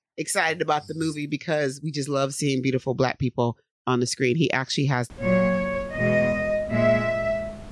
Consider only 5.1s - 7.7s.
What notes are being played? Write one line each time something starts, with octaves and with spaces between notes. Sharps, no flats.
A#2 F#3 C#5
E2 B2 G#3 D#5
A#2 G#3 E5